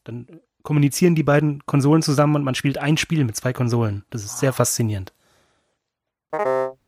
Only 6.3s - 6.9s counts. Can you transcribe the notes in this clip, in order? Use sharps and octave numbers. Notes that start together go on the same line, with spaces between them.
D#3
G#3
C3